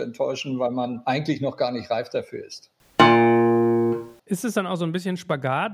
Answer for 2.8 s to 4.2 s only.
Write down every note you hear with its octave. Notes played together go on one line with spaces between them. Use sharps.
A#2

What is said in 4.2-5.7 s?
Ist es dann auch so ein bisschen Spagat?